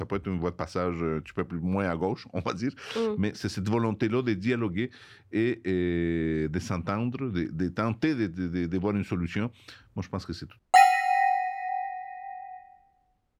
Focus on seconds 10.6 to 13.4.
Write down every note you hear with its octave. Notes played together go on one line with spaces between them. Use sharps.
F#5 G5 A#6 B6 D#7